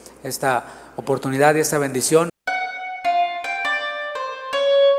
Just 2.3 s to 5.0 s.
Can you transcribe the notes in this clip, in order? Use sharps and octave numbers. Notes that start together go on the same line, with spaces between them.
F#5
F4
G5
D5
C5
C#5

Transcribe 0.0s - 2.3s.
esta oportunidad y esta bendición.